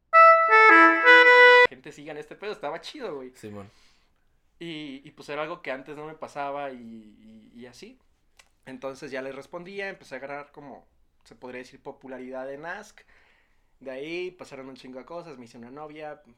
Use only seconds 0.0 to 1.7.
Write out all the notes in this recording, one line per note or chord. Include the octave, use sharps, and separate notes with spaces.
E5
A4
E4
B4
B4